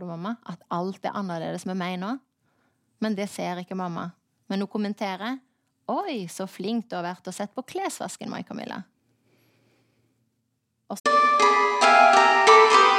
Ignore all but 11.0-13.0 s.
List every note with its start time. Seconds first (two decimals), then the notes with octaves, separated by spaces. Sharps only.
11.06 D5
11.39 G#4 B5
11.81 G4 E5 F5 G#5
12.13 G4 A#5
12.47 A4 B5 D6
12.70 G4 B4 C6 D#6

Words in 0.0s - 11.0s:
du mamma, at alt er annerledes med meg nå. Men det ser ikke mamma. Men hun kommenterer Oi, så flink du har vært og sett på klesvasken, Mai Camilla. Og